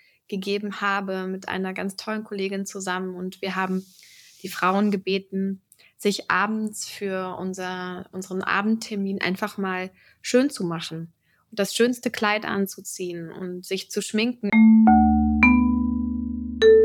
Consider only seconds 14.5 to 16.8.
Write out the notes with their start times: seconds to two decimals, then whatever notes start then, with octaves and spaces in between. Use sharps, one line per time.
14.53 A3
14.87 D2
15.43 B3
16.62 A4